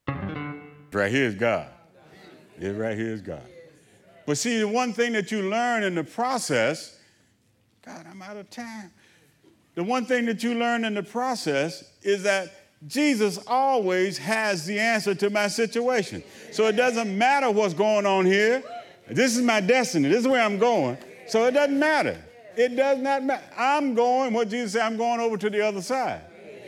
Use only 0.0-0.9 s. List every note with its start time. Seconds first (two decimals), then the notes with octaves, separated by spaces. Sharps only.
0.08 C#3
0.15 E2
0.22 G2
0.29 D#3
0.36 D3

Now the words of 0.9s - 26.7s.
right here is God. This right here is God. But see, the one thing that you learn in the process, God, I'm out of time. The one thing that you learn in the process is that Jesus always has the answer to my situation. So it doesn't matter what's going on here. This is my destiny. This is where I'm going. So it doesn't matter. It does not matter. I'm going, what Jesus said, I'm going over to the other side.